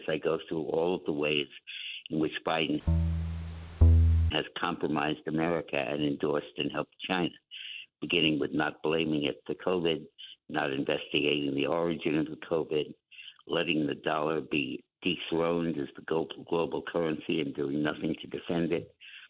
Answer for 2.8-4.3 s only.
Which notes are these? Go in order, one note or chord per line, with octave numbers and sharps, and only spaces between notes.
E2
E2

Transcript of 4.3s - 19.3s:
has compromised America and endorsed and helped China, beginning with not blaming it for COVID, not investigating the origin of the COVID, letting the dollar be dethroned as the global currency and doing nothing to defend it,